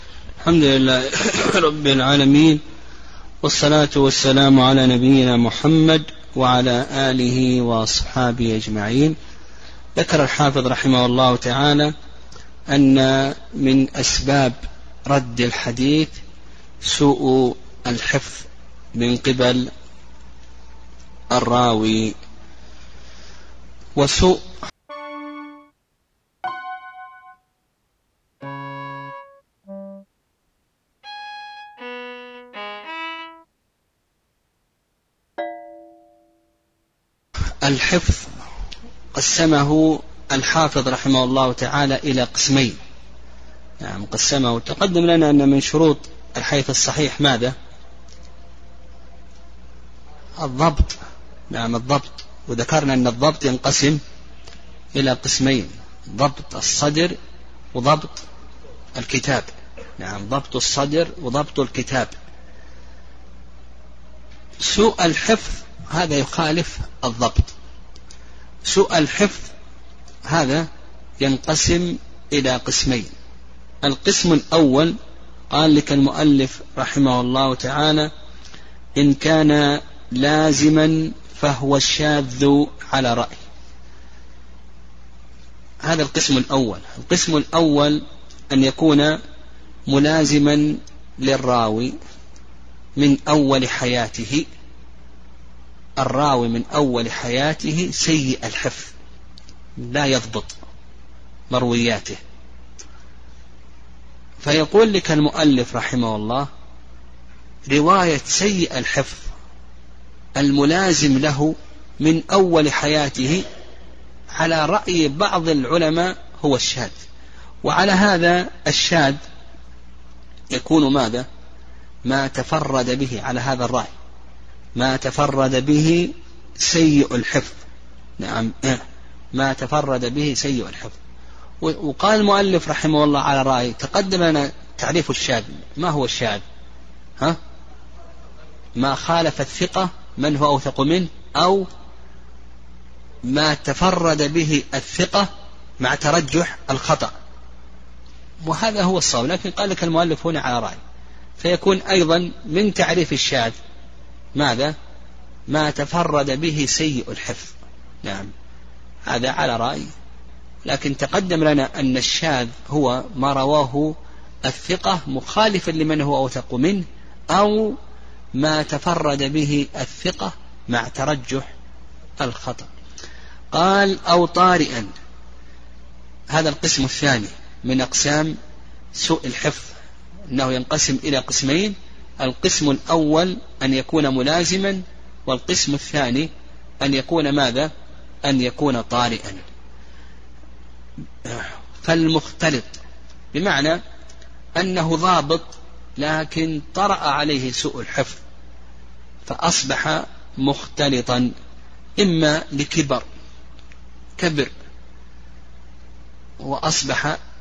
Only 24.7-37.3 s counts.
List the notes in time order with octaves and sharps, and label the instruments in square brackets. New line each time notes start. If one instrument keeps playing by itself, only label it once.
[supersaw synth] D4 C#6
[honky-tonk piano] F#5 C6
[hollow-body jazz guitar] C#3 [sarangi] C#5 [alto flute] B5
[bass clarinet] G3
[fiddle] G#5
B3
G#3
E4
[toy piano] E4 D5 F5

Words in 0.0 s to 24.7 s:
الحمد لله رب العالمين والصلاة والسلام على نبينا محمد وعلى آله وأصحابه أجمعين. ذكر الحافظ رحمه الله تعالى أن من أسباب رد الحديث سوء الحفظ من قبل الراوي. وسوء